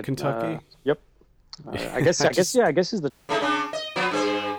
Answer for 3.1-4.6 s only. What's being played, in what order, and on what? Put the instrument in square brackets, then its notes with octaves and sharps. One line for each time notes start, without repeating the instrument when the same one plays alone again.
[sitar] C#3 G#3 D#4
C#3 C#4 D4
D#5
F3 B3 F4
G2 G#4 C5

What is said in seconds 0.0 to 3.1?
Kentucky? uh, yep. Uh, I guess I, I guess yeah I guess he's the